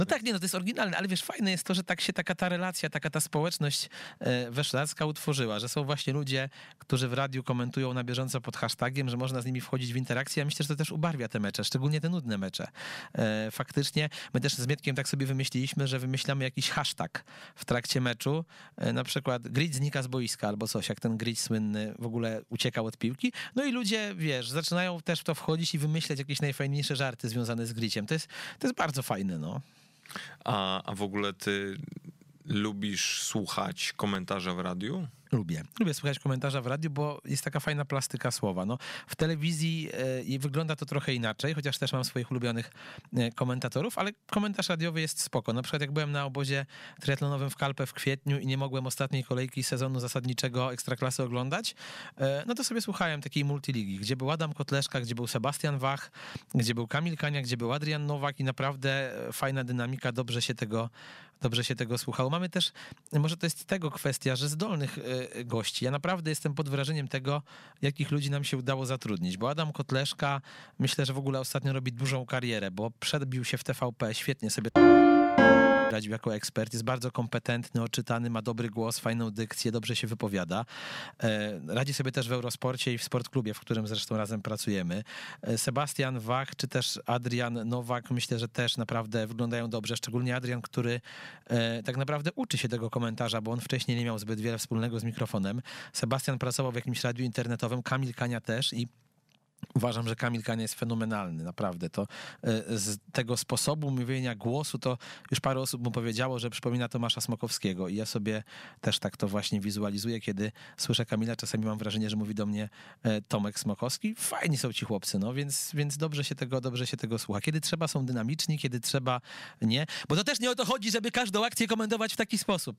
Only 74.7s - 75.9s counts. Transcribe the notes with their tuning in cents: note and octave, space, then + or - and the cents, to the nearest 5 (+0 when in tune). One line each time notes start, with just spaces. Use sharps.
D4 +0 F4 +0
A#3 -40 C#4 -40